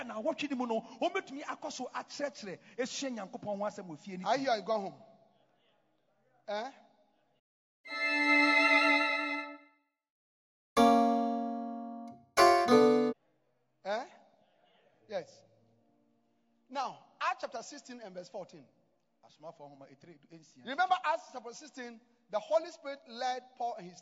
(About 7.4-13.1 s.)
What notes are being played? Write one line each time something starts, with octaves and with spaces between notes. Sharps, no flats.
D4 E5 A5 E6 B6 C7
A#3 C#4 D6
F4 G4 C#5 E5 F#5 G5
D3 B3